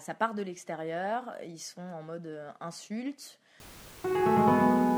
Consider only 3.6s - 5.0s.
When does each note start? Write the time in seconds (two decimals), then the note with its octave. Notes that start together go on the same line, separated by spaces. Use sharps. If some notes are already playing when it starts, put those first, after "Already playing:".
4.04 F#4
4.15 G#4
4.26 A3
4.36 G#3
4.47 B3